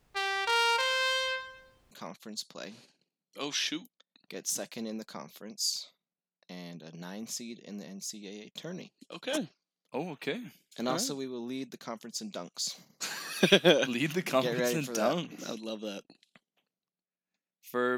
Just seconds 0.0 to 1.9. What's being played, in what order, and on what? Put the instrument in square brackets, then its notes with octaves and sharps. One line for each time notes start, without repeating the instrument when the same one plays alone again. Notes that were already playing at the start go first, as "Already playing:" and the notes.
[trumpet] G4
A#4
C5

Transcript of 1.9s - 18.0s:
conference play, Oh shoot. Get second in the conference, and a nine seed in the NCAA tourney. Okay. Oh, okay. And Alright. also, we will lead the conference in dunks. Lead the conference in that. dunks. I would love that. For